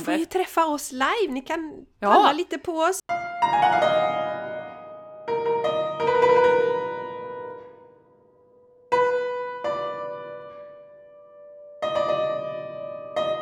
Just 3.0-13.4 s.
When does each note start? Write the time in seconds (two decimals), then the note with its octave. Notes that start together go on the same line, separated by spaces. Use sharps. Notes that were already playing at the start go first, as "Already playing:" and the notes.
3.09 F5
3.42 A#5
3.53 G#5
3.62 F#5
3.72 F5
3.82 D#5
5.28 A#4
5.46 A#4
5.64 D#5
6.00 A#4
6.07 B4
6.15 A#4
6.22 B4
6.29 A#4
6.36 B4
6.44 A#4
8.92 B4
9.64 D5
11.82 D#5
11.95 D5
12.08 D#5
13.16 D#5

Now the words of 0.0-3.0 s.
Ni får ju träffa oss live. Ni kan Ja, palla lite på oss.